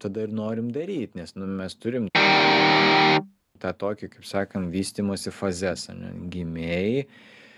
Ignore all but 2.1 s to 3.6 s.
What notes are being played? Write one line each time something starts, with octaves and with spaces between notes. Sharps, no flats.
D#3 G3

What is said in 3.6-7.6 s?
tą tokį, kaip sakant, vystimosi fazes. Ne? Gimėjai,